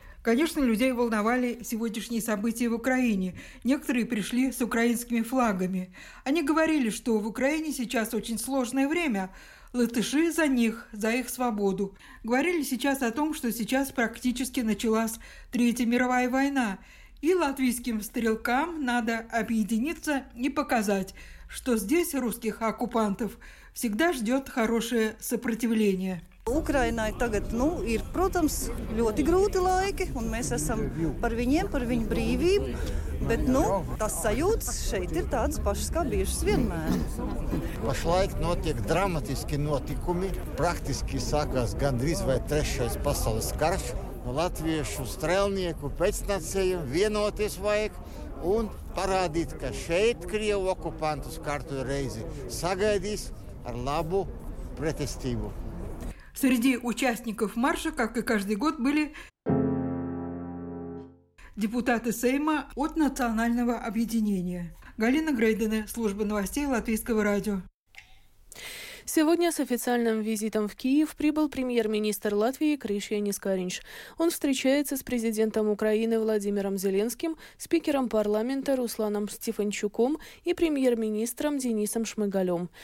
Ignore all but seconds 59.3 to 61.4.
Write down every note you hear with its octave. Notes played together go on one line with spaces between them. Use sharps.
F2 C#3 A3 C4